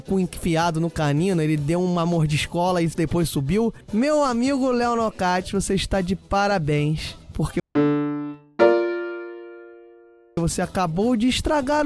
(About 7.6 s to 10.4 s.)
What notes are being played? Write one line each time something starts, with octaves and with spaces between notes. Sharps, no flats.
D3
F4 A#4 D5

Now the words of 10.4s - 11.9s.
você acabou de estragar